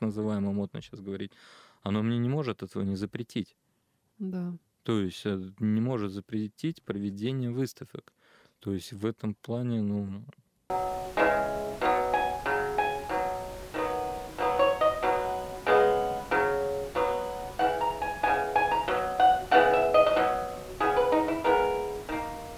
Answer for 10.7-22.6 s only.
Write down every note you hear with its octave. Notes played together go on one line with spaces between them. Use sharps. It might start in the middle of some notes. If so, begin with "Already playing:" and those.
Already playing: B2 F#3
C#3 E3 G#3
B2 F#3 B3
G#5
C#3 F#3
G#5
B2 F#3
D#3 F#3 B3
B2 F#3 B3
C#5
D#5
B2 F#3 B3
C#3 G#3 B3
C#3 F#3
B2 F#3 B3
C#3 E3 F#5
A#5
G#5
C#3 E3 B3 G#5
G#5
A#5
B2 F#3
F#5
C#3 E3 B3 F#5
E5
D#5
D#5
B2 F#3
C#3 E3 B3 G#4
B4
D#4
E4
C#3 E3 G#3 B3 A#4
D#3 A#3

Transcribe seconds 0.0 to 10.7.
называемо модно сейчас говорить, оно мне не может этого не запретить. Да. То есть э, не может запретить проведение выставок. То есть в этом плане, ну...